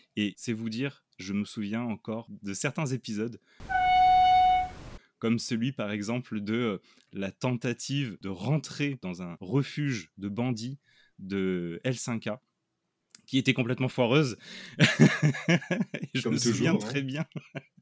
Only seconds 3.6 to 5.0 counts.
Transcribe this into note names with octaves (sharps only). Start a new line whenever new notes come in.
F#5